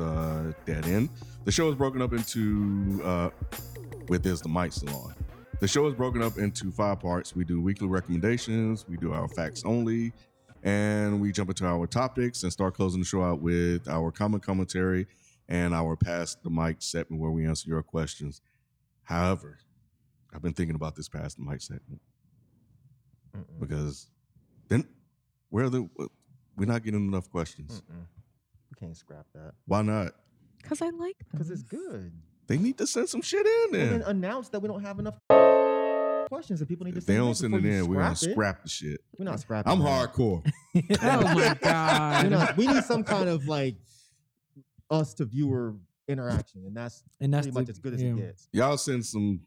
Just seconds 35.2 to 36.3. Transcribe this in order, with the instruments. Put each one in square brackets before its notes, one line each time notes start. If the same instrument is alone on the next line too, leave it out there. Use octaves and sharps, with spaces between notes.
[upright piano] C#4 A4 C5 C#5 D#5 E5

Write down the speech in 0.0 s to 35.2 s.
uh Dead End. The show is broken up into uh with this the mic salon. The show is broken up into five parts. We do weekly recommendations, we do our facts only, and we jump into our topics and start closing the show out with our common commentary and our past the mic segment where we answer your questions. However, I've been thinking about this past the mic segment because then where are the we're not getting enough questions. We can't scrap that Why not? Because I like them. because it's good. They need to send some shit in And then there. announce that we don't have enough